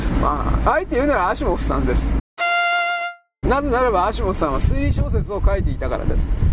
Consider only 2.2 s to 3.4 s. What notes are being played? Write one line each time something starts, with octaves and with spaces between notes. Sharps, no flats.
F5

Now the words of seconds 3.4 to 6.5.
なぜならばアシモフさんは推理小説を書いていたからです。